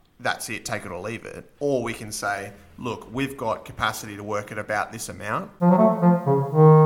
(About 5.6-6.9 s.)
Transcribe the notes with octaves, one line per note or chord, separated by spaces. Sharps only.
F3
F#3
A3
F3
C#3
D#3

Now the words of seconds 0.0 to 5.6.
that's it, take it or leave it. Or we can say, look, we've got capacity to work at about this amount.